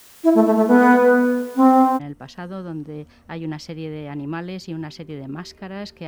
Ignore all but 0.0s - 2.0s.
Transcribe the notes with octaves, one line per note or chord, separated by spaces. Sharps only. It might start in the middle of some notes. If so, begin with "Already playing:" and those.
E4
A3
A3
A3
B3
C4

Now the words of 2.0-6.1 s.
en el pasado, donde hay una serie de animales y una serie de máscaras que